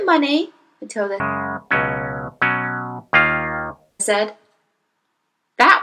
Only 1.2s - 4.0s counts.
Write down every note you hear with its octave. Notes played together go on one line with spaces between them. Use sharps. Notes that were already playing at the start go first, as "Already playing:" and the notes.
Already playing: F#2 C#3 G#3
C#2 B2 F#3 C#4
B2 F#3 C#4
D#2 D#3 A#3 F4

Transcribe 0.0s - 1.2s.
money, Matilda